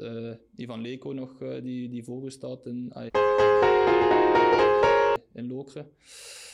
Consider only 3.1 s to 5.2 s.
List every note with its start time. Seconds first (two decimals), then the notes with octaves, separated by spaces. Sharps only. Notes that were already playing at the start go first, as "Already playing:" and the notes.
3.15 G#4 C5
3.38 G#4 C5
3.62 F#4 A#4
3.87 F4 G#4
4.01 G#4
4.11 D#4 F#4
4.35 F#4 A#4
4.53 A#4
4.59 G#4 C5
4.83 A#4 C#5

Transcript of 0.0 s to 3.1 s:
Eh Ivan Leko nog, eh, die, die voor u staat in,